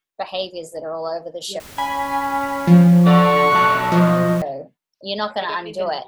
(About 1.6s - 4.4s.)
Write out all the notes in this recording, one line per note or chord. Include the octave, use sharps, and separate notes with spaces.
C#4 G#5 B5
F3
A4 D5 F#5 C#6
B2 F#3 A5 F#6
F3 D#5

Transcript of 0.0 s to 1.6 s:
behaviors that are all over the Yeah.